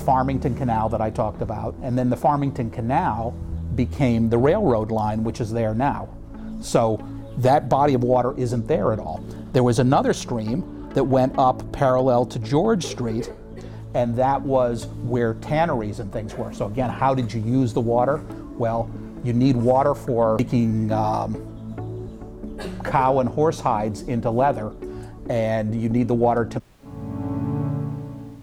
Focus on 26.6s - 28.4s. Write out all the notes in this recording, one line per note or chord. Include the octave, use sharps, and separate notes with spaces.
A#1 G2 D3 A3 C#4